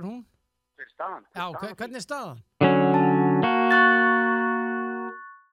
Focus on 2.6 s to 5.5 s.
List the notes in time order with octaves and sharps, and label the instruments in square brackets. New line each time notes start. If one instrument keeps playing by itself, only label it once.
[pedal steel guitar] D3 F#3 C#4
[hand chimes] A5
[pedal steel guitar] A#3 F#4
[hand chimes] C#6 F#6 A6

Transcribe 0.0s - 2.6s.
er hún? Hver er staðan? Hver Já, er hver, staðan? hvernig er staðan?